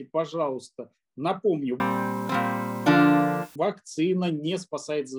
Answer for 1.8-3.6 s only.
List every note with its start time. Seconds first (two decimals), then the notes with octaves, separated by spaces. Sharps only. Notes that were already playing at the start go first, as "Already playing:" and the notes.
Already playing: A#2 G3 C4
2.29 A#2 G3 C4
2.86 D3 F3 A#3 D4 F4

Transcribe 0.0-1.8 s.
Пожалуйста, напомню,